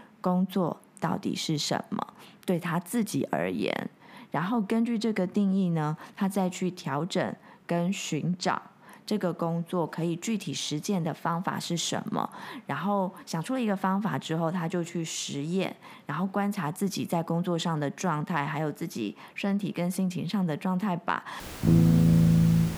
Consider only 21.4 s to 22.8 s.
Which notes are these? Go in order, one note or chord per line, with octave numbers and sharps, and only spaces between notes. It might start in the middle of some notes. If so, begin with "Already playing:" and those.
A1 E2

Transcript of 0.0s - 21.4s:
工作到底是什么，对他自己而言。然后根据这个定义呢，他再去调整。跟寻找这个工作可以具体实践的方法是什么？然后想出了一个方法之后，他就去实验，然后观察自己在工作上的状态，还有自己身体跟心情上的状态吧。